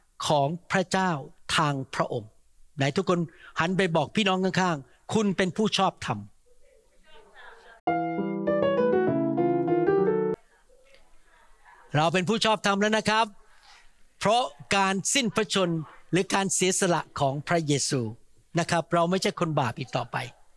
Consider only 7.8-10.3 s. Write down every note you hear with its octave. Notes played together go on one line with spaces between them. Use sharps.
E3 F5
G3
E3 D5
C#5
A3 B4
F#4
C#3 E4
E3 F4
D#3 F4
G4
F#3
A4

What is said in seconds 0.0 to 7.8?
ของพระเจ้าทางพระองค์ไหนทุกคนหันไปบอกพี่น้องข้างๆคุณเป็นผู้ชอบธรรม